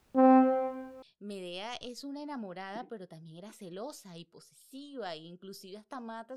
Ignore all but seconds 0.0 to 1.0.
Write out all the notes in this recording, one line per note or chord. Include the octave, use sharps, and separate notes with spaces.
C4